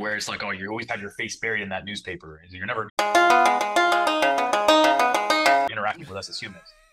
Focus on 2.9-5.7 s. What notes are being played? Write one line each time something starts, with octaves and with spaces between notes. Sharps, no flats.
G#3
F4
B3
G#3
G#3
F4
G#3
D#4
C#3
B3
G#3
D#4
C#3
B3
G#3
D#4
C#3